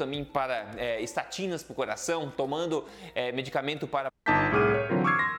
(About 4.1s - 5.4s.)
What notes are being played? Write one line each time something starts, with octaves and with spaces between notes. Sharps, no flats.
G1 D#4 A5 D6 G6 B6
C2 A2 G#4 D6 F6 D#7
C#5
D3 E3 F#3 C4 F4 A#4
C#6 D6 E6 F6 G#6 C7
C6 A#6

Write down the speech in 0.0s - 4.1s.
também para é, estatinas para o coração, tomando é, medicamento para